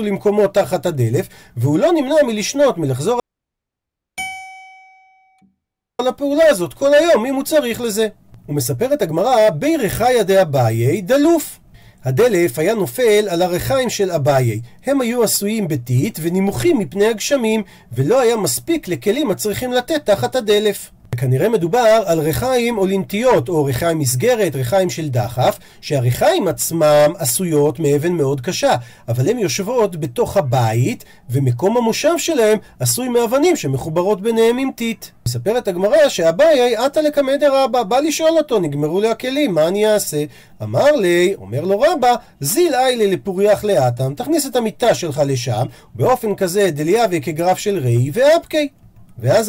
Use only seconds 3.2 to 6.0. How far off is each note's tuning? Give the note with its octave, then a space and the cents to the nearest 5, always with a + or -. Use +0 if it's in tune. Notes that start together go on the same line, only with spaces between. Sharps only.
F#5 +45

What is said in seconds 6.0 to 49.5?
על הפעולה הזאת כל היום, אם הוא צריך לזה. ומספרת הגמרא, בי רחיה דאביי דלוף. הדלף היה נופל על הרחיים של אביי. הם היו עשויים בטיט ונמוכים מפני הגשמים, ולא היה מספיק לכלים הצריכים לתת תחת הדלף. כנראה מדובר על ריחיים אולינטיות, או ריחיים מסגרת, ריחיים של דחף, שהריחיים עצמם עשויות מאבן מאוד קשה, אבל הן יושבות בתוך הבית, ומקום המושב שלהם עשוי מאבנים שמחוברות ביניהם עם טיט. מספרת הגמרא שאביי עטה לקמא דרבא, בא לשאול אותו, נגמרו לי הכלים, מה אני אעשה? אמר לי, אומר לו רבא, זיל איילה לפוריח לאטם, תכניס את המיטה שלך לשם, באופן כזה דליאבי כגרף של ראי ואפקי. ואז